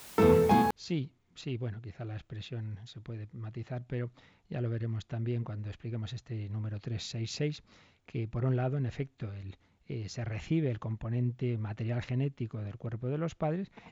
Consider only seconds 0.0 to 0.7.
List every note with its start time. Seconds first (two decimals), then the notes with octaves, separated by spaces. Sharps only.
0.18 E2 B2 A3 E4 A4
0.49 B2 A3 E4 G#5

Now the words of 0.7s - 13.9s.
Sí, Sí, bueno, quizá la expresión se puede matizar, pero ya lo veremos también cuando expliquemos este número 366, que por un lado, en efecto, el, eh, se recibe el componente material genético del cuerpo de los padres